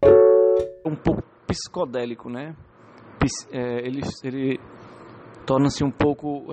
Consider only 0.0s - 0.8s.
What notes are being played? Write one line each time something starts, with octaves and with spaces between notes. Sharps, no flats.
F#4 A4 C#5